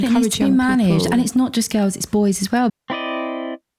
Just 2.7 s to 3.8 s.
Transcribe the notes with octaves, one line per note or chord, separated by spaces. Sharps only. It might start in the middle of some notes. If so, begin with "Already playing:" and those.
C4 E4 D5 D#5